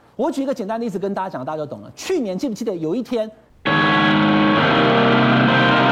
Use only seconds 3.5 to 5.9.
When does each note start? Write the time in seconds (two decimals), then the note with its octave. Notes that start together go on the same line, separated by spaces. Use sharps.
3.67 G#2 D#3 C#5
4.57 C3 D#3 G3 A#3
5.48 C3 D#3 G3 A#3 C5
5.71 A#4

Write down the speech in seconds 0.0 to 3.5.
我举一个简单例子跟大家讲，大家就懂了。去年记不记得有一天？